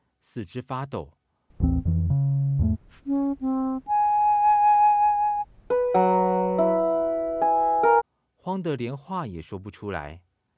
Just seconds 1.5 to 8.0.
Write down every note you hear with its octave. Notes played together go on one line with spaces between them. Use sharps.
A1 D#2 E3 C4
F2 E3
C#3
E2 G#2 G3 A3
C#4
C4
G#5
B4
F#3
E4
G#5
A#4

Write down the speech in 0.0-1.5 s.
四肢发抖，